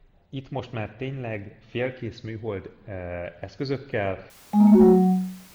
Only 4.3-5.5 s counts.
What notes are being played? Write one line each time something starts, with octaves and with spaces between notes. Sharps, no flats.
G#3
A#3
A3
F#4
F#3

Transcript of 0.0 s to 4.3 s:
itt most már tényleg félkész műhold eh, eszközökkel,